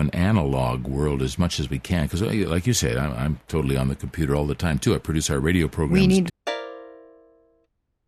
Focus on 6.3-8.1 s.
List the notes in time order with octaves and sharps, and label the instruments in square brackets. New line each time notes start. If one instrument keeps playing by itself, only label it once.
[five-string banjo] E4 A#4 C5 D5 F5